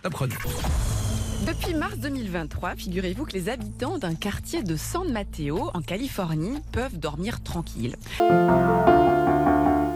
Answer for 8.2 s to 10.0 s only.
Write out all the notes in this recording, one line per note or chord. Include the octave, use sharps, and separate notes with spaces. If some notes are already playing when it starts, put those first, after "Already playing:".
Already playing: A3 F4
F3
C2
A3
D2 F4
D2
D2
D2
D2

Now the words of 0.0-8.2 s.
Apprenez. Depuis mars 2023, figurez-vous que les habitants d'un quartier de San Mateo, en Californie, peuvent dormir tranquilles.